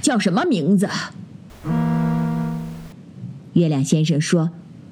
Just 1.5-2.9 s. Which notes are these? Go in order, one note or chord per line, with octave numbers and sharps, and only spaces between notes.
E3 A#3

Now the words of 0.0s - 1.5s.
叫什么名字？”